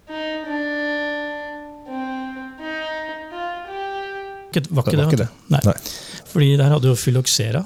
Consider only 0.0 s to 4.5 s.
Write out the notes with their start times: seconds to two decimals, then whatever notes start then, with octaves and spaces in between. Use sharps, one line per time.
0.09 D#4
0.46 D4
1.88 C4
2.60 D#4
3.32 F4
3.67 G4